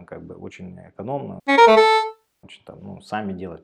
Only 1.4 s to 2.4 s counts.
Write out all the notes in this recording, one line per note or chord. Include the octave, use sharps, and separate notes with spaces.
C#4
A#4
A3
A4